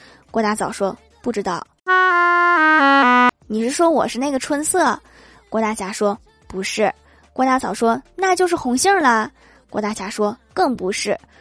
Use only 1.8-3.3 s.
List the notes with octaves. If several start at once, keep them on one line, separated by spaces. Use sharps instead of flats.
F#4
F4
D#4
C#4
B3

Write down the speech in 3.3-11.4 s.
你是说我是那个春色？郭大侠说：“不是。”郭大嫂说：“那就是红杏啦。”郭大侠说：“更不是。”